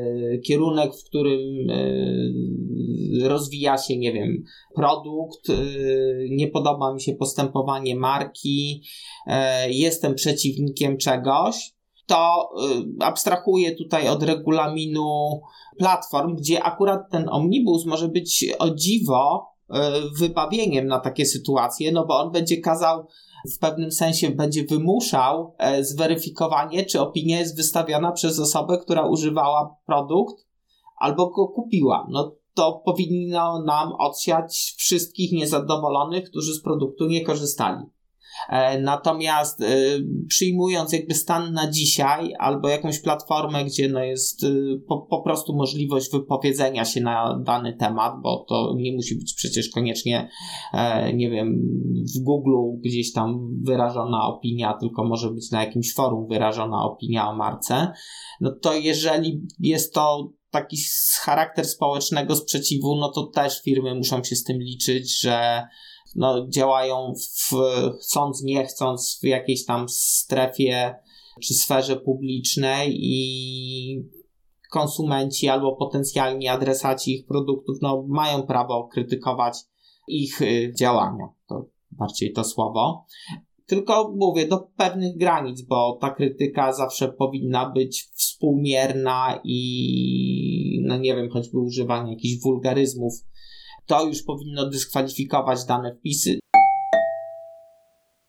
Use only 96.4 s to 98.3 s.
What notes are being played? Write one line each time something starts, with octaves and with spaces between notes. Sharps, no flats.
G5
E5